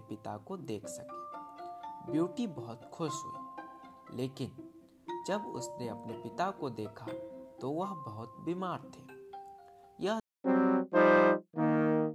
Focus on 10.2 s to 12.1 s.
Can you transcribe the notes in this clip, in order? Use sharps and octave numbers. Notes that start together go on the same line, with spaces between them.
F#3 G3 C4
F3 G3 D#4 C5
D#3 A#3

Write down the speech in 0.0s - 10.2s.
पिता को देख सके। ब्यूटी बहुत खुश हुई, लेकिन जब उसने अपने पिता को देखा तो वह बहुत बीमार थे। यह